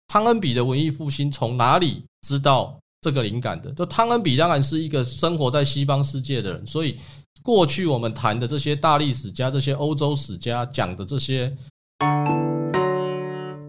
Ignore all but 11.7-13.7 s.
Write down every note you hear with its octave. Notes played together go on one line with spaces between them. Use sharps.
D3 F#5 A#5 C#6 A6
E3 B3 A5
F#3 A#5 C6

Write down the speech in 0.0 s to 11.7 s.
汤恩比的文艺复兴从哪里知道这个灵感的？就汤恩比当然是一个生活在西方世界的人，所以过去我们谈的这些大历史家、这些欧洲史家讲的这些